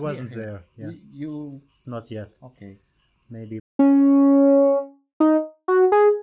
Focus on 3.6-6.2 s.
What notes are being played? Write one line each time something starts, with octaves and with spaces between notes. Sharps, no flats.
C#4
D#4
F#4
G#4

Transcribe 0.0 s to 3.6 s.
wasn't near there. Yeah, You, you not yet. okay? Maybe